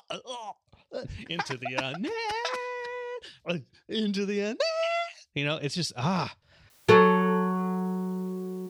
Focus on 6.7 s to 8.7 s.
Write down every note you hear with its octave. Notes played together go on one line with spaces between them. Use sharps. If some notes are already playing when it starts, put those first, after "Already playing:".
F#3 A4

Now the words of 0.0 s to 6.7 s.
oh, uh," into the uh, nah, into the uh, nah." you know it's just ah